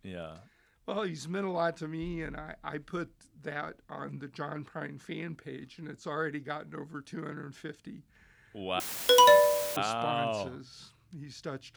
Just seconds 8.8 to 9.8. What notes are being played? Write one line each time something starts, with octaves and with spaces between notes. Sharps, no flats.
B4
B5
D5